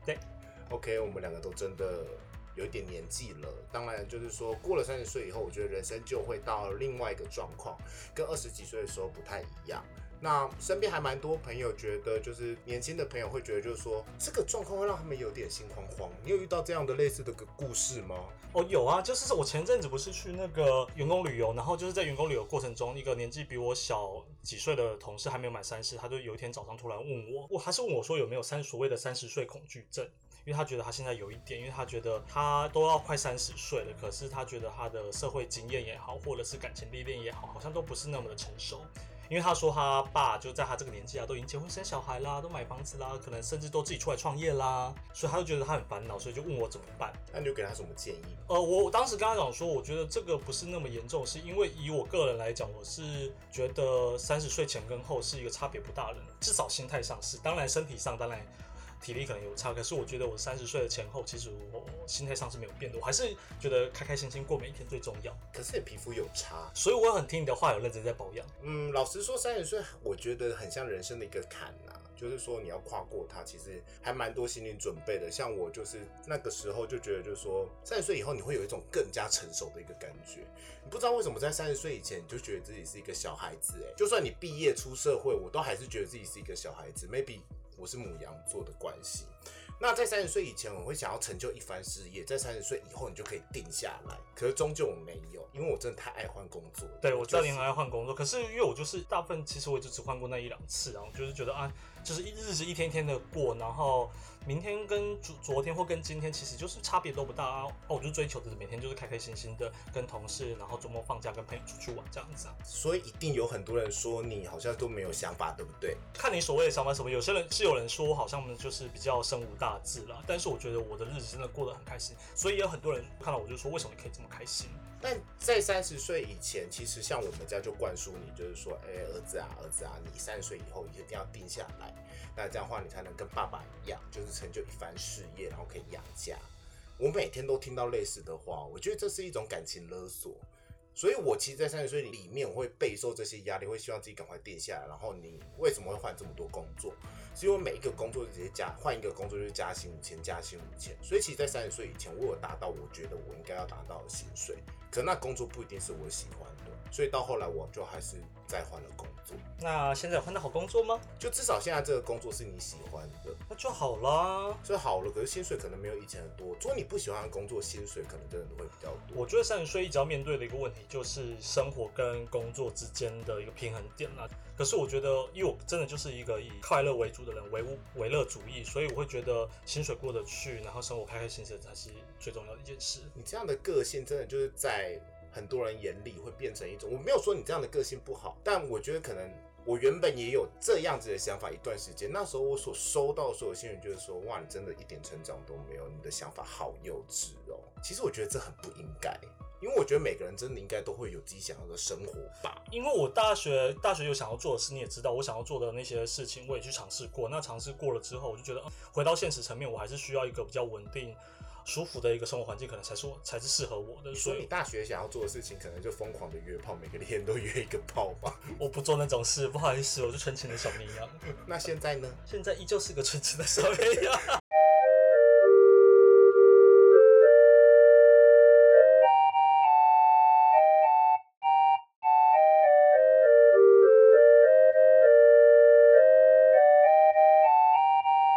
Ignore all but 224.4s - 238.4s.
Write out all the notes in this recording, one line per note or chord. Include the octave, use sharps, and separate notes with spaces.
D#5 G5
C5 D#5
A#4 D5
G4 A#4
G4 A#4
A4 C5
A#4 D5
C5 D#5
G5 A#5
G5 A#5
F#5 A5
D#5 G5
F#5 A5
G5 A#5
F#5 A5
D#5 G5
D5 F#5
C5 D#5
A#4 D5
G4 A#4
A4 C5
A#4 D5
C5 D#5
C5 D#5
A#4 D5
C5 D#5
D5 F#5
D#5 G5
D#5 G5
F#5 A5
G5 A#5
G5 A#5